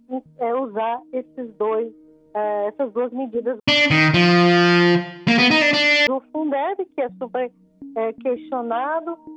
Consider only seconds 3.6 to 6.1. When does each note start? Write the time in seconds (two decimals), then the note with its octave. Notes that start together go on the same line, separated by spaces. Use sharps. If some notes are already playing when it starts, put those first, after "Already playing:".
3.68 D4
3.91 D#3
4.14 F3
5.28 A#3
5.38 B3
5.51 D#4
5.61 D4
5.73 D4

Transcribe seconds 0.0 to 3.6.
é, usar esses dois, é, essas duas medidas.